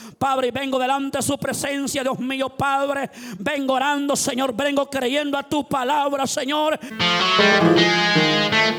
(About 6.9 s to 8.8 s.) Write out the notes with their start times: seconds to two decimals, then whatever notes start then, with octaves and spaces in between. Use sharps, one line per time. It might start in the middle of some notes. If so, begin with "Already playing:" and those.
Already playing: A3
7.01 F3
7.21 F#3
7.39 G3 G#3
7.52 G#3
7.60 E3
7.65 F3
7.77 G#3
8.15 D#3
8.52 A3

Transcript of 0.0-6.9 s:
Padre, y vengo delante de su presencia, Dios mío, Padre. Vengo orando, Señor. Vengo creyendo a tu palabra, Señor.